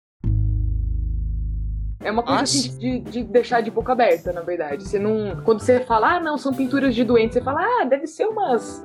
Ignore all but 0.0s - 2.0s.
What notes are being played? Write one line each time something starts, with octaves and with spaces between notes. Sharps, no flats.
G#1 D#2